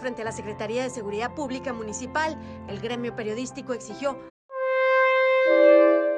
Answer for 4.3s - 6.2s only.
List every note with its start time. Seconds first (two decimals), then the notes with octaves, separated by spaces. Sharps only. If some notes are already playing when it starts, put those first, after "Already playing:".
4.52 C5
5.46 E4 G#4 D5